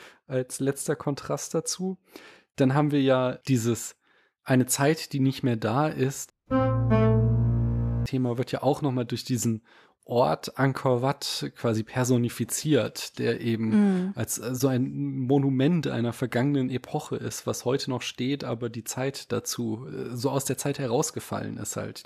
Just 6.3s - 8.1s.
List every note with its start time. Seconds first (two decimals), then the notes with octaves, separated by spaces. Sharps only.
6.50 A#1 A#2 C4
6.91 A3